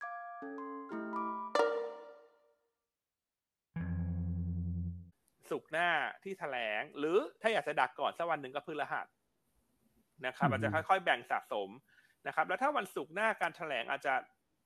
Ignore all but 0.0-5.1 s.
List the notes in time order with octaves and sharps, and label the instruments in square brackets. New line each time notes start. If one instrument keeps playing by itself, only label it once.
[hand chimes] F5 D6 G#6
C#4 A4
C6
A3 E4 G4 F6
B5 D6
[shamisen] A#4 D5
[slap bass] F2 E3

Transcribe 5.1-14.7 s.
สุกหน้าที่แถลง หรือถ้าอยากจะดักก่อนสักวันหนึ่งก็พฤหัสนะครับอาจจะค่อยๆแบ่งสะสมนะครับ แล้วถ้าวันศุกร์หน้าการแถลงอาจจะ